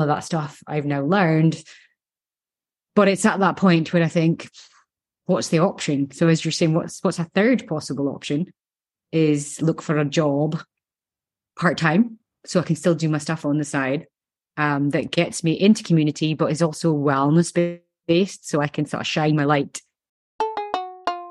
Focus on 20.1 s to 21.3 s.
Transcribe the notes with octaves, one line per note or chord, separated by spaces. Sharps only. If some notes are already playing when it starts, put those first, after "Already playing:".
A4
G#4
F#4
F4